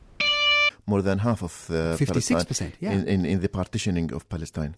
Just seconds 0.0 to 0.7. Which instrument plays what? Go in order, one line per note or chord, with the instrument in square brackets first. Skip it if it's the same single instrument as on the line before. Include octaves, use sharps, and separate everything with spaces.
[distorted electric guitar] D5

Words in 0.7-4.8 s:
more than half of uh, 56%, yeah. in, in, in the partitioning of Palestine.